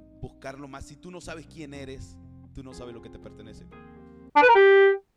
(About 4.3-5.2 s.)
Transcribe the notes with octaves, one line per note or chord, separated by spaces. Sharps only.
D4
B4
A#4
G4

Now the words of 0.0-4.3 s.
buscarlo más. Si tú no sabes quién eres, tú no sabes lo que te pertenece.